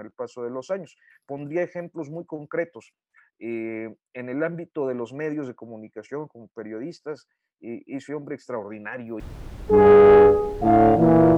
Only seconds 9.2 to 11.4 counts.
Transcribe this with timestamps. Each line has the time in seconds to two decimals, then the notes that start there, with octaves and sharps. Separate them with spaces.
9.71 G2 G#4
10.63 A2 D3 F5
10.98 A#2 E3